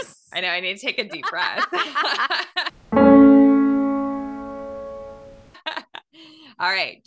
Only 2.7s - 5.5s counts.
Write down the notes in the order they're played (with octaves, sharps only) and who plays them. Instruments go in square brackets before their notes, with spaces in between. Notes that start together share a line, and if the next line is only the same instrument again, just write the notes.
[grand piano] A3 C#4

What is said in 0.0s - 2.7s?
I know I need to take a deep breath.